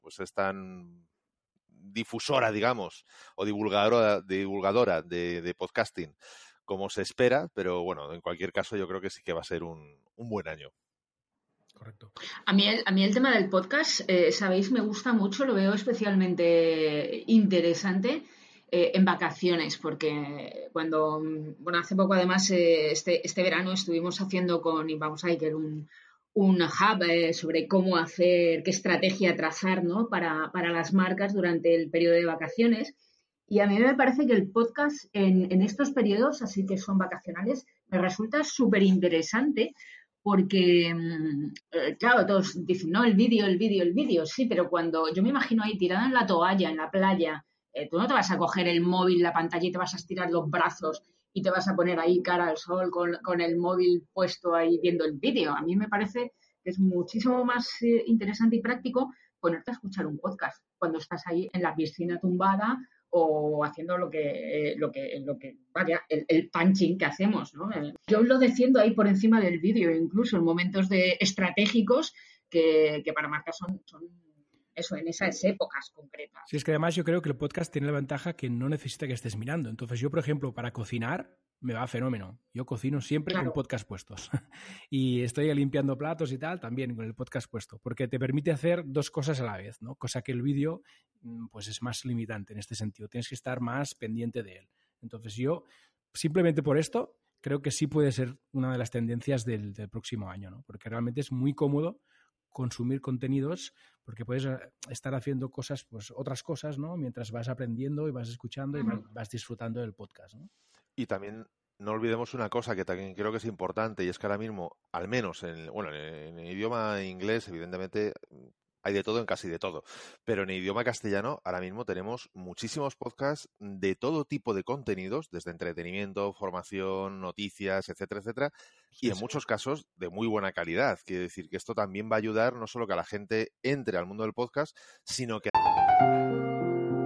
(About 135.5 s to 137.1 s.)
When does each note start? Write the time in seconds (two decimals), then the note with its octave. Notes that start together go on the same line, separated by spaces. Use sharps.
135.55 A5
135.66 G#5
135.77 G5
135.88 F#5
135.99 C3 F5
136.30 A#3
136.61 F3
136.90 C3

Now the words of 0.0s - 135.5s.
pues es tan difusora, digamos, o divulgadora, divulgadora de, podcasting como se espera, pero bueno, en cualquier caso yo creo que sí que va a ser un, buen año. Correcto. A mí el, a mí el tema del podcast, eh, sabéis, me gusta mucho, lo veo especialmente interesante. Eh, en vacaciones, porque cuando, bueno, hace poco además, eh, este, este verano estuvimos haciendo con Vamos Iker un, un hub eh, sobre cómo hacer, qué estrategia trazar ¿no? para, las marcas durante el periodo de vacaciones. Y a mí me parece que el podcast en, en estos periodos, así que son vacacionales, me resulta súper interesante porque, mm, claro, todos dicen, no, el vídeo, el vídeo, el vídeo, sí, pero cuando yo me imagino ahí tirada en la toalla, en la playa, eh, tú no te vas a coger el móvil, la pantalla y te vas a estirar los brazos y te vas a poner ahí cara al sol con, el móvil puesto ahí viendo el vídeo. A mí me parece que es muchísimo más eh, interesante y práctico ponerte a escuchar un podcast cuando estás ahí en la piscina tumbada o haciendo lo que, lo que, lo que vaya, el, punching que hacemos, ¿no? Yo lo defiendo ahí por encima del vídeo, incluso en momentos de estratégicos que, para marcas son, son eso, en esas épocas concretas. Sí, es que además yo creo que el podcast tiene la ventaja que no necesita que estés mirando. Entonces yo, por ejemplo, para cocinar me va fenómeno. Yo cocino siempre con podcast puestos. y estoy limpiando platos y tal, también con el podcast puesto, porque te permite hacer dos cosas a la vez, ¿no? Cosa que el vídeo mm, pues es más limitante en este sentido. Tienes que estar más pendiente de él. Entonces yo, simplemente por esto, creo que sí puede ser una de las tendencias del, del próximo año, ¿no? Porque realmente es muy cómodo consumir contenidos porque puedes eh, estar haciendo cosas, pues otras cosas, ¿no? Mientras vas aprendiendo y vas escuchando y vas disfrutando del podcast, ¿no? Y también no olvidemos una cosa que también creo que es importante y es que ahora mismo, al menos en, bueno, en el idioma inglés, evidentemente hay de todo en casi de todo. Pero en idioma castellano, ahora mismo tenemos muchísimos podcasts de todo tipo de contenidos, desde entretenimiento, formación, noticias, etcétera, etcétera, y en muchos casos de muy buena calidad. Quiere decir que esto también va a ayudar no solo que la gente entre al mundo del podcast, sino que